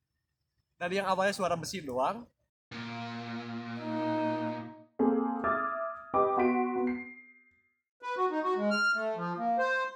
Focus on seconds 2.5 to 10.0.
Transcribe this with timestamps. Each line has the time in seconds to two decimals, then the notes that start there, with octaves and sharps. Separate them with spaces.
2.72 A#2
3.81 D#4
4.99 A#3 C4 G#4 A4
5.44 E5 D6 D#6 F6 G#6 A6
6.14 G4 B4 D#5 G5 D6
6.37 B3 F#4 C6 B6 D7
6.76 B3
6.87 C7
8.02 B4
8.17 F#4
8.30 D#4
8.44 F#4
8.56 G#3
8.71 F6
8.94 A3
9.16 F3
9.38 A#3
9.58 C5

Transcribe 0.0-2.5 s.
Dari yang awalnya suara besi doang,